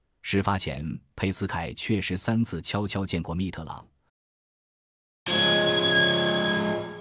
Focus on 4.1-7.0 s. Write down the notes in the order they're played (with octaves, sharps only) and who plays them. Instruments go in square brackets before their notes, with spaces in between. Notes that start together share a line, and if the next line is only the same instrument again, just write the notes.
[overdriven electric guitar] F3 G#3 [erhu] G#6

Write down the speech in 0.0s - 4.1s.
事发前佩斯凯确实三次悄悄见过密特朗，